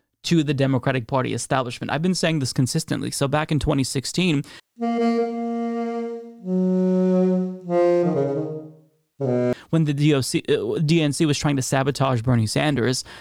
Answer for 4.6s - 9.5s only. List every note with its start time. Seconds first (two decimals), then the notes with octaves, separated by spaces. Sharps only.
4.79 A#3
4.99 A#3
5.19 A#3
6.41 F#3
7.64 F3
8.04 D#3
8.15 C#3
8.25 C#3
8.35 D#3
9.20 C#3
9.26 B2